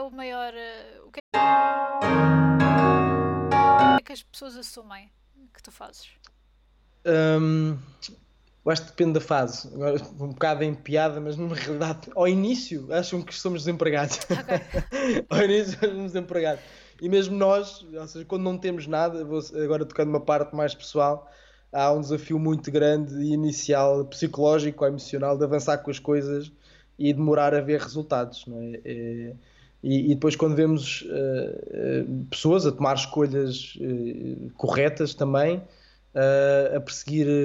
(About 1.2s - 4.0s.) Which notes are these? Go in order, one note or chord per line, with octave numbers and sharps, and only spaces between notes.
C#4 C5 D#5 A5 A#5
F2 D#3 A#4 C#5 D#5
F#2 A#2 C#5 G#5
F#4
C#4 A#4 D5
C3 F#5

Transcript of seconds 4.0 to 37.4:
é que as pessoas assumem que tu fazes? Um, eu acho que depende da fase. Agora, um bocado em piada, mas na realidade, ao início acham que somos desempregados. Okay. ao início somos desempregados. E mesmo nós, ou seja, quando não temos nada, vou agora tocando uma parte mais pessoal, há um desafio muito grande e inicial, psicológico ou emocional, de avançar com as coisas e demorar a ver resultados. É? é e, e, depois, quando vemos uh, uh, pessoas a tomar escolhas uh, corretas também, a perseguir